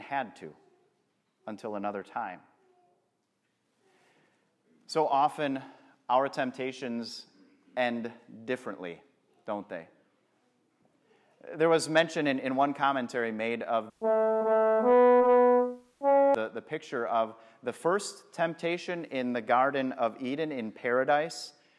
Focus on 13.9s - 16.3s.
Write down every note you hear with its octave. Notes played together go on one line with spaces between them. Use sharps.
A3
A3
B3
B3
C#4